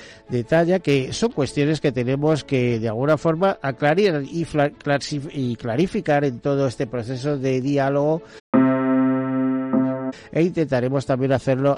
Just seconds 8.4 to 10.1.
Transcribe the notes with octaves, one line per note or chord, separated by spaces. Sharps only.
C3
C3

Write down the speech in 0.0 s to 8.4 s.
Detalla que son cuestiones que tenemos que de alguna forma aclarar y, y clarificar en todo este proceso de diálogo